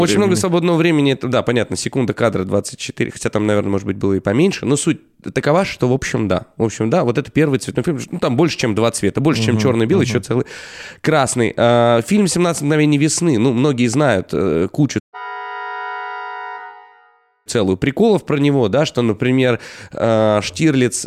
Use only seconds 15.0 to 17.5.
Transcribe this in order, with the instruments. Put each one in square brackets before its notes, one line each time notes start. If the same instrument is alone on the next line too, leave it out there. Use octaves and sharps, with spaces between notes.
[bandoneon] G#4 A#4 F#5 A#5 B5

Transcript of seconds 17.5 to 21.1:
целую приколов про него, да, что, например, э, Штирлиц...